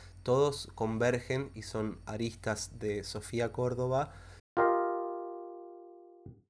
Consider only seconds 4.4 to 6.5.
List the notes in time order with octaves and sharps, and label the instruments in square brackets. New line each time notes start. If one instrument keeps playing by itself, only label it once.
[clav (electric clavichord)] F4 G4 A#4 D#5 F5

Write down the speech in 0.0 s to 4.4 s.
todos convergen y son aristas de Sofía Córdoba,